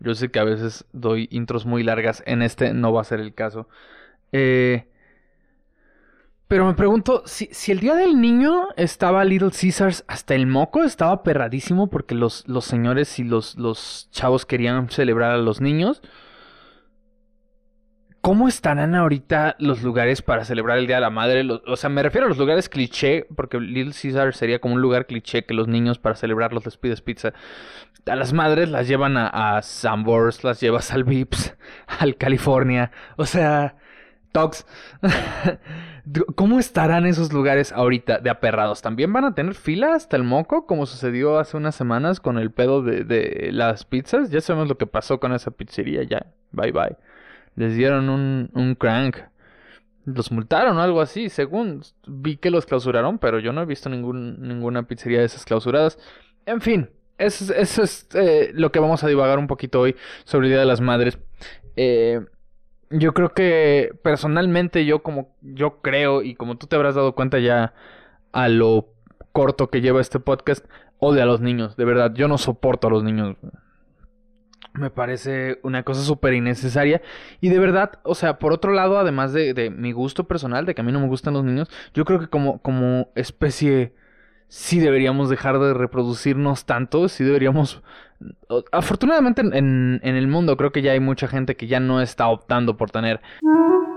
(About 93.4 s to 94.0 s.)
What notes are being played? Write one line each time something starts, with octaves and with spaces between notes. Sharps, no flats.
D#4
E4
F#4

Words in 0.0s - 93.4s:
Yo sé que a veces doy intros muy largas, en este no va a ser el caso. Eh, pero me pregunto, si, si, el día del niño estaba Little Caesars hasta el moco, estaba perradísimo porque los, los señores y los, los chavos querían celebrar a los niños. ¿Cómo estarán ahorita los lugares para celebrar el Día de la Madre? O sea, me refiero a los lugares cliché, porque Little Caesars sería como un lugar cliché que los niños para celebrarlos les pides pizza. A las madres las llevan a, a Sambors, las llevas al Vips, al California. O sea, Tox. ¿Cómo estarán esos lugares ahorita de aperrados? ¿También van a tener fila hasta el moco? Como sucedió hace unas semanas con el pedo de, de las pizzas. Ya sabemos lo que pasó con esa pizzería ya. Bye bye. Les dieron un, un crank. Los multaron o algo así. Según vi que los clausuraron, pero yo no he visto ninguna pizzería de esas clausuradas. En fin, eso, eso es eh, lo que vamos a divagar un poquito hoy sobre el Día de las Madres. Eh, yo creo que personalmente yo como yo creo y como tú te habrás dado cuenta ya a lo corto que lleva este podcast, odio a los niños, de verdad, yo no soporto a los niños. Me parece una cosa súper innecesaria. Y de verdad, o sea, por otro lado, además de, de, mi gusto personal, de que a mí no me gustan los niños, yo creo que como, como especie sí deberíamos dejar de reproducirnos tanto, sí deberíamos... Afortunadamente en, en, el mundo creo que ya hay mucha gente que ya no está optando por tener